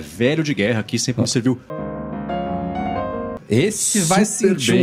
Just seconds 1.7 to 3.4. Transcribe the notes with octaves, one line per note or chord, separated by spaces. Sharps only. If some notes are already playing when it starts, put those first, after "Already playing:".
Already playing: D#3 C5 D#5
C#2
A#3
C#2
F3 C#5 F5
F#2
F#2
G#1 F#5
F5
G#1 C5 D#5
A#3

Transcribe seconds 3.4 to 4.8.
Esse vai sentir bem.